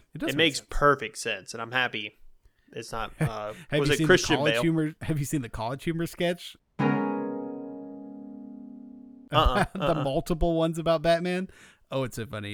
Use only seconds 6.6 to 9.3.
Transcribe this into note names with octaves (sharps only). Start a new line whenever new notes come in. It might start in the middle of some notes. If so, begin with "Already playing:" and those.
G#3 B3 C#4 G#4 A#4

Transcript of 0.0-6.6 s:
does It make makes sense. perfect sense, and I'm happy. It's not. Uh, Have was you it seen Christian the college Bale? humor? Have you seen the college humor sketch?